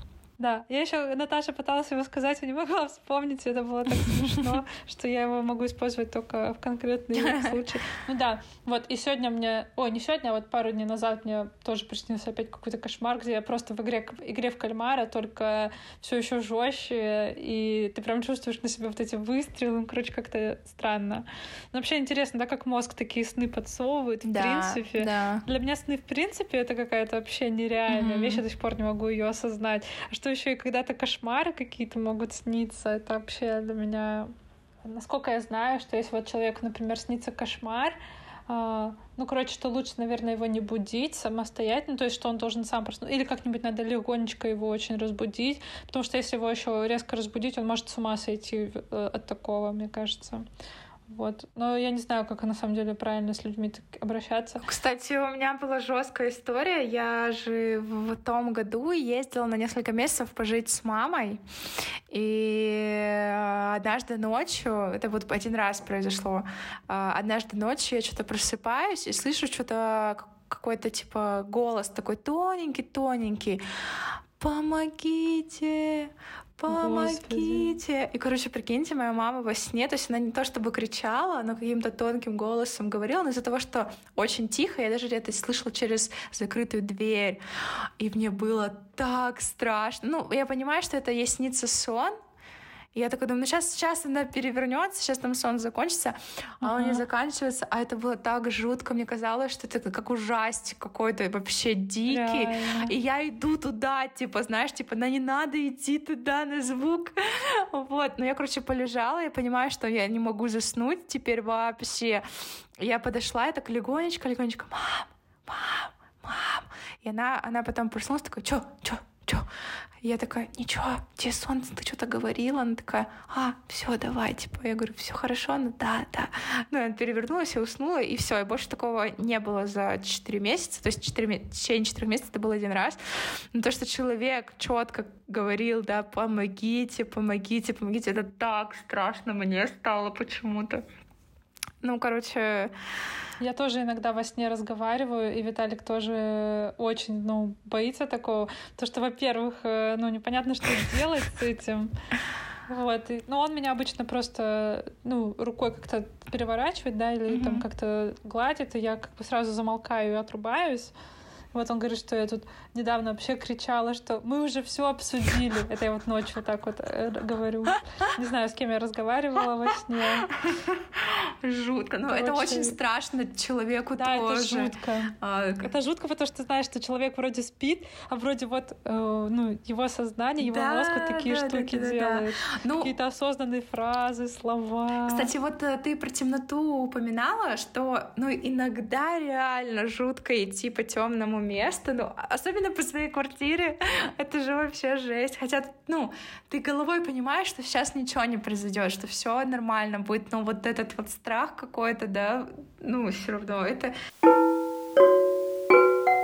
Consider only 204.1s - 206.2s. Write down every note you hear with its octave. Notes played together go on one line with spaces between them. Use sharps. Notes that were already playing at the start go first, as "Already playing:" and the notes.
E4 B4 A5
F#4 C#5
F#4 B4 G#5
F#5